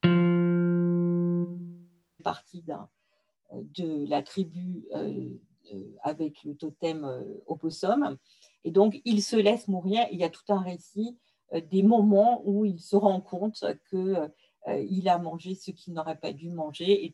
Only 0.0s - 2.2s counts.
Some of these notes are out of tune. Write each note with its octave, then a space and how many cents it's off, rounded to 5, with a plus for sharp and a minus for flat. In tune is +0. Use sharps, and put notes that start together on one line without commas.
F3 -5